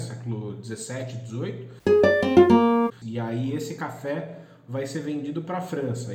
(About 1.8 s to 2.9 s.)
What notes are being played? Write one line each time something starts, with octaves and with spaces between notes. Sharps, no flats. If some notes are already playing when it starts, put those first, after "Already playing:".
G#4
D5
C4
F4
A#3